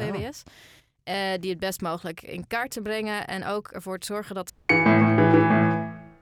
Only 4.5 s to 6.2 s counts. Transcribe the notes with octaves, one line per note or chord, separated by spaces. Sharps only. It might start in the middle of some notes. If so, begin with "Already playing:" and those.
E3 C#7
A2
A2
E3
E3
A2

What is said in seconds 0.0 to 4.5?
VWS. Eh, die het best mogelijk in kaart te brengen en ook ervoor te zorgen dat